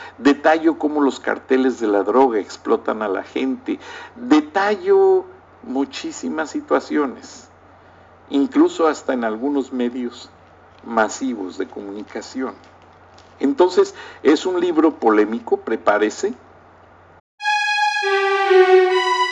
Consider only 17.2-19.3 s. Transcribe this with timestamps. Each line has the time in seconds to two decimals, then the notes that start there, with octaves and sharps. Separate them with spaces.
17.39 G#5
18.01 G4
18.43 F#4
18.88 B5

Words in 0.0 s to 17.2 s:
detallo cómo los carteles de la droga explotan a la gente, detallo muchísimas situaciones, incluso hasta en algunos medios masivos de comunicación. Entonces, es un libro polémico, prepárese,